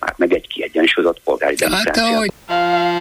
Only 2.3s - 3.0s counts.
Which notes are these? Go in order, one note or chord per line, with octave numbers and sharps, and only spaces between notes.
F3 F5